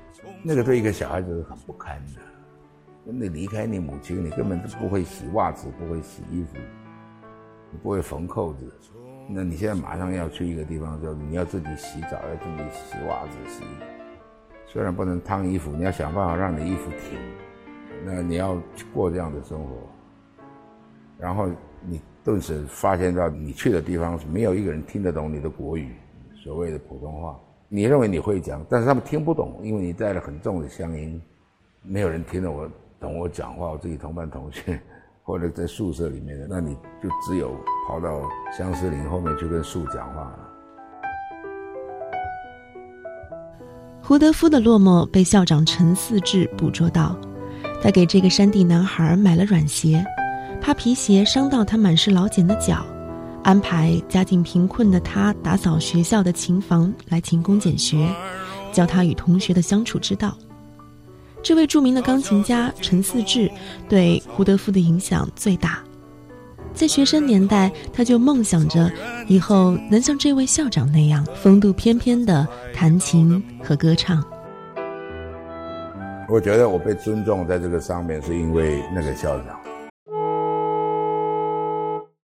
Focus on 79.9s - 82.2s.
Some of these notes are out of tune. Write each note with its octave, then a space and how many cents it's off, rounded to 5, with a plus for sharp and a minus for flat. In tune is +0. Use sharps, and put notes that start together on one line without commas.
E3 -45 A4 -45